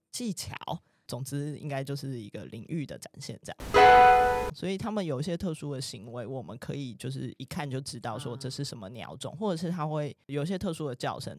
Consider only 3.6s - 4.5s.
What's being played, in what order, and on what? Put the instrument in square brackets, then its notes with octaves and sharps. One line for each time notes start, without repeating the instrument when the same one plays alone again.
[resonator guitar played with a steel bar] G#4 A4 B4 C#5 F#5 A5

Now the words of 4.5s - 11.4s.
所以他们有一些特殊的行为，我们可以就是一看就知道说这是什么鸟种，或者是它会有一些特殊的叫声。